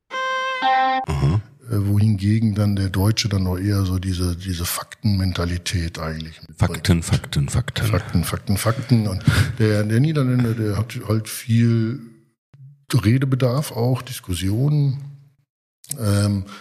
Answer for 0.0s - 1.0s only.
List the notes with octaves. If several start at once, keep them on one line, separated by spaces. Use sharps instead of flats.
C5
C4 G5 A5